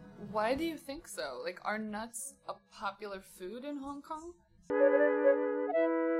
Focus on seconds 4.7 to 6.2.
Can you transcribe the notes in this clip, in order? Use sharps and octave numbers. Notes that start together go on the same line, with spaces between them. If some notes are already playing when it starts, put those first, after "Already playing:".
Already playing: D4 G#4 B4
C#5
C#5
D5
C#5
F#5
E4 B4 E5